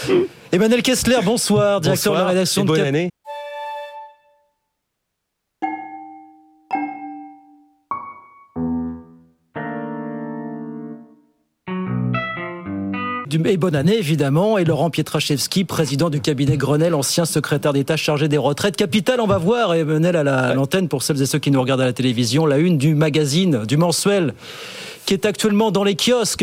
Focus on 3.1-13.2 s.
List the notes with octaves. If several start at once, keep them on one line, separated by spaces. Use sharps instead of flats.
D5 A5
D#4 G5
D4 G5 A#5
C#6
E2
D#3 A3 A#3 D4
F#3
B1
E5
F3
G2
B3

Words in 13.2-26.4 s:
du- et bonne année, évidemment. Et Laurent Pietraszewski, président du cabinet Grenelle, ancien secrétaire d'État chargé des retraites. Capital, on va voir, Emmanuel, à la- à l'antenne, pour celles et ceux qui nous regardent à la télévision, la une du magazine, du mensuel, qui est actuellement dans les kiosques.